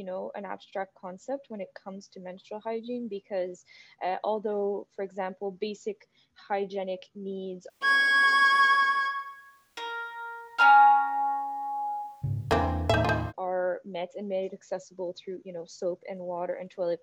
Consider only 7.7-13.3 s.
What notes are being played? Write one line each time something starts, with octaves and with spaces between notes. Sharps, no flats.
C#6 G#6
A#4
C#4 G#5 A#5 F6
G#2 C#3
E2 E3 A#3 C4 D4
D#2 A2 D#4 E5
D#4 F4